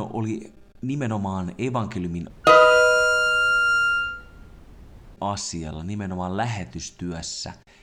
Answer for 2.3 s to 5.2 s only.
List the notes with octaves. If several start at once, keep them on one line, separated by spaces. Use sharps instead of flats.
B4 D#5 F6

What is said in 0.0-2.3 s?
oli nimenomaan evankeliumin